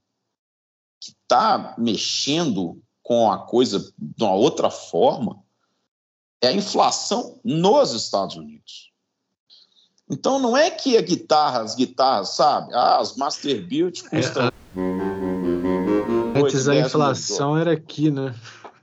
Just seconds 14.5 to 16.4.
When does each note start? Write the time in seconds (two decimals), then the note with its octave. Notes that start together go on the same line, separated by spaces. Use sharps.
14.74 F#2
14.96 G2
15.18 F#2
15.40 F2
15.61 F#2
15.84 G#2
16.06 A#2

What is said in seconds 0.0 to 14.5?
que está mexendo com a coisa de uma outra forma, é a inflação nos Estados Unidos. Então não é que a guitarra, as guitarras, sabe? Ah, as Master Build é, custam